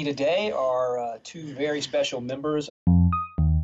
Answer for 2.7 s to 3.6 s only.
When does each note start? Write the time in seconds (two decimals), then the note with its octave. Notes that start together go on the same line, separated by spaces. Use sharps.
2.87 F2
3.13 D#6
3.38 D#2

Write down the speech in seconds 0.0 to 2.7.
today are uh, two very special members